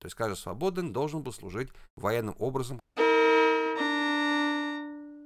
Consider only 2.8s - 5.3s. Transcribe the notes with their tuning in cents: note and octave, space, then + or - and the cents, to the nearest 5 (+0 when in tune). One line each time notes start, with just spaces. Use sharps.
D#4 +45 A#4 -25
D4 +0 A#5 -20